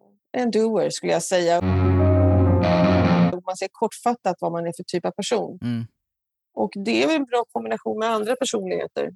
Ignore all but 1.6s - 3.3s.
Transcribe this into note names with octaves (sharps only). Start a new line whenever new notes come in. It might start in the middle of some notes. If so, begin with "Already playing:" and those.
Already playing: F#2
C#3
F#3
D#4
C4
A#2
F3
F2 D#4
F#2 C4
A#2
F2 F3